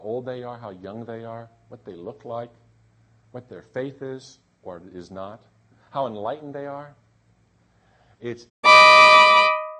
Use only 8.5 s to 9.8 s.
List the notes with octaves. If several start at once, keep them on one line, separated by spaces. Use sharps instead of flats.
D#5 B5 D6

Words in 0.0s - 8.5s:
old they are? How young they are? What they look like? What their faith is or is not? How enlightened they are? It's